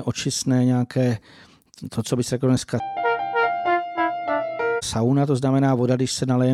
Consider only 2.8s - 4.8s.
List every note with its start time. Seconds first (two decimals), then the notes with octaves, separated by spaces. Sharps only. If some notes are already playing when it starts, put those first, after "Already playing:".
Already playing: G5
2.97 F5
3.04 A#4
3.19 G5
3.35 A#4
3.43 F5
3.66 F4 F5
3.97 E4 F5
4.28 D4 E5
4.59 A#4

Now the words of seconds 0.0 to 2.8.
očistné nějaké to, co by se řeklo dneska